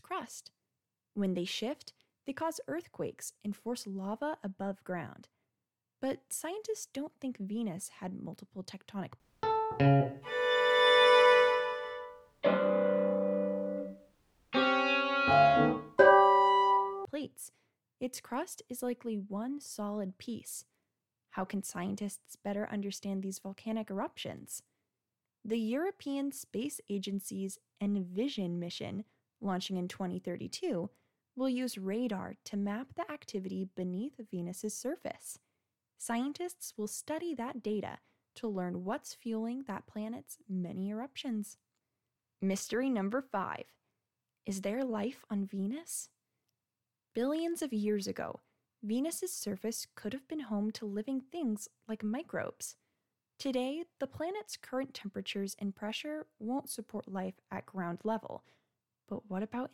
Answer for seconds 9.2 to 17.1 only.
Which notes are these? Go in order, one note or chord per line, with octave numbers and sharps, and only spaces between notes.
A4
C#3
A4 B4 D5 B5 A6
G3 D4 B4 C5 D5
C4 C#4 G4
D2 F5
D#3 A3 B3
G4 C#5 D5 B5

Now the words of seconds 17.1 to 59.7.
plates. Its crust is likely one solid piece. How can scientists better understand these volcanic eruptions? The European Space Agency's Envision mission, launching in 2032, will use radar to map the activity beneath Venus's surface. Scientists will study that data to learn what's fueling that planet's many eruptions. Mystery number five Is there life on Venus? Billions of years ago, Venus's surface could have been home to living things like microbes. Today, the planet's current temperatures and pressure won't support life at ground level. But what about